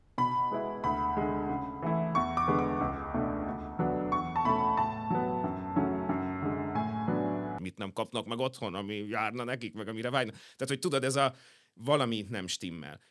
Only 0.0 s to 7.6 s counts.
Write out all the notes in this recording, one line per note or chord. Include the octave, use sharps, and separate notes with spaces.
B2 B5
G#3 B3 E4
D2 B5
D3 G#3
C#3
E3 A3 E4
E2 C#6
D6
D3 G#3 B3
D6
C#2
B2 A3 D4
D2
D3 F#3 B3 D4
E2 C#6
A5
B2 A3 C#4 B5
A2 A5
F#3 B3
F#2
C#3 F#3 A3 C#4
F#2
D3 G#3
A2 G#5
F#3 B3 D4